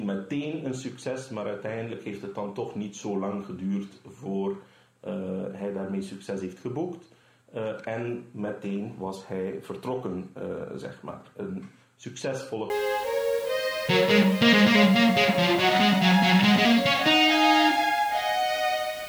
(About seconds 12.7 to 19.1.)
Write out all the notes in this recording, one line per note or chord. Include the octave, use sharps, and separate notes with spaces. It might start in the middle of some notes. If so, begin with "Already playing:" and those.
Already playing: G#4 C5
A#4 C#5
C5 D#5
F#3 A#4 C#5
G#3
C5 D#5
A#3
G#3
A#3
G#3 C#5 F5
A#3
G#3
F3
F#3 D#5 F#5
G#3
F#3 F5 G#5
F#3
G#3 D#5 F#5
G#3
A#3
C#5 F5
C#4
D#5 F#5
D#4
F5 G#5
D#5 F#5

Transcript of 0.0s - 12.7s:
meteen een succes, maar uiteindelijk heeft het dan toch niet zo lang geduurd voor uh, hij daarmee succes heeft geboekt. En meteen was hij vertrokken, zeg maar. Een succesvolle